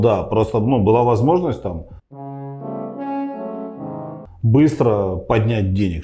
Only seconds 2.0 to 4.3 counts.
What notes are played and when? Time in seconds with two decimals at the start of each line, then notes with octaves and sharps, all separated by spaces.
2.12 C#3
2.60 F3 G3 A3 B3 C#4
2.95 C#4
3.34 F#3 G#3 A3 C#4
3.76 E2 G#2 C3 D#3